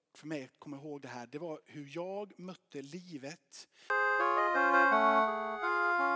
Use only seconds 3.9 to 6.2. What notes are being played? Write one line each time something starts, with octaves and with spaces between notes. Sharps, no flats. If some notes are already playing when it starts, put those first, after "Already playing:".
Already playing: G#4 C5
F4 C#5
D#5
C#4 C5
C5
A3 F#5
G#4
F4 F5
C#4